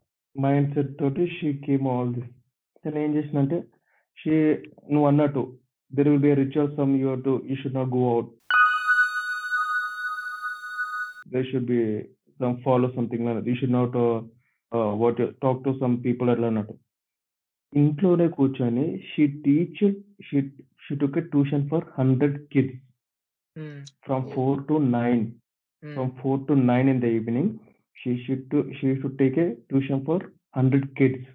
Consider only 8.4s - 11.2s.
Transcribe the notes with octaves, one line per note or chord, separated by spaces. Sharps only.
D#6 F#6